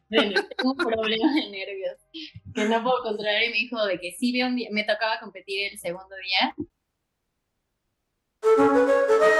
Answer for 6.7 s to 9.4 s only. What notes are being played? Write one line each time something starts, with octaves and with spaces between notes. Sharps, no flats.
A4
C#4
B4
C#5
A4
D#5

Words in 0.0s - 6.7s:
tengo un problema de nervios que no puedo controlar y me dijo de que sí un día, me tocaba competir el segundo día